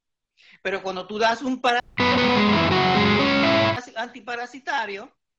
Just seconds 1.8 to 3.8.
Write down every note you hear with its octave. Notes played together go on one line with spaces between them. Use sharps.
F#2 B3 B4
C#5
B3 B4
G#3
G#3 G#4
F#2
E3 E4
C#3 F#3 F#4
F#2 G#3 G#4
G#3 C#4 C#5
G#2 E4 E5